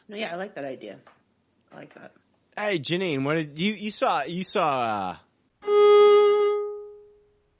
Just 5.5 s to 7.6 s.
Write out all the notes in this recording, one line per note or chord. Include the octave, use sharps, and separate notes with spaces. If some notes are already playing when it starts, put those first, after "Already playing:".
G#4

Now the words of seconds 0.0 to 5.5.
Yeah, I like that idea. I like that. Hey, Janine, what did you, you saw, you saw, uh,